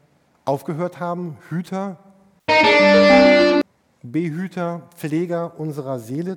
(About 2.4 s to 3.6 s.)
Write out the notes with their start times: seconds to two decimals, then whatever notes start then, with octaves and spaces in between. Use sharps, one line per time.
2.49 D#4 A#4
2.64 D4 G#4
2.79 G3
2.94 A#4
3.10 C4
3.25 F4
3.40 F4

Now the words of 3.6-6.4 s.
Behüter, Pfleger unserer Seele